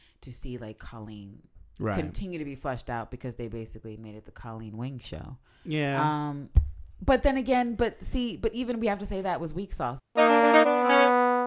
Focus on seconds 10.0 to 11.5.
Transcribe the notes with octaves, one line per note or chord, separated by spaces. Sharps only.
A#3 D#4
D4
D4
D#4
B3 D4
C4
C#4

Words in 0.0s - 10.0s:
to see like Colleen right? continue to be fleshed out because they basically made it the Colleen Wing show. yeah, Um, but then again, but see, but even we have to say that was weak sauce